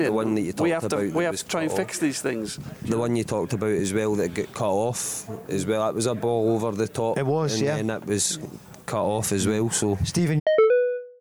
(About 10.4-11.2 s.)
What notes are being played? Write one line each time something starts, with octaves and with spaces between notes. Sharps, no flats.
D#5
A4
B4